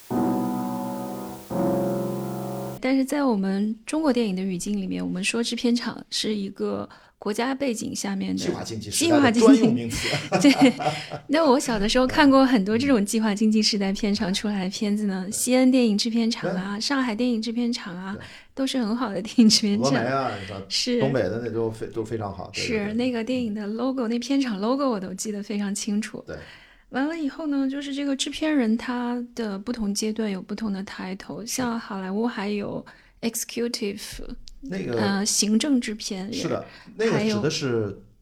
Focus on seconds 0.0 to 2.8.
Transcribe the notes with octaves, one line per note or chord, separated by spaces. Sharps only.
C2 B2 F#3 B3 D#4
C2 C3 F3 A3 C#4